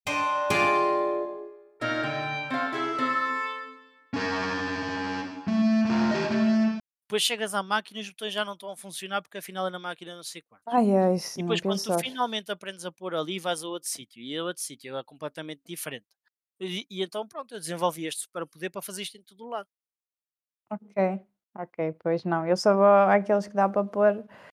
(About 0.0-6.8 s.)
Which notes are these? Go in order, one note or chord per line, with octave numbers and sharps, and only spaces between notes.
D4 C5 D#5 G5
F4 G#4 D5 D#5 F5 G5
A#2 A#3 D#4 A#4
D3 G5
C4 A4 F5
E4 G#4 A4 E5
C4 A4
C#4 A#4
A3
A3 F4
G4 D#5
A3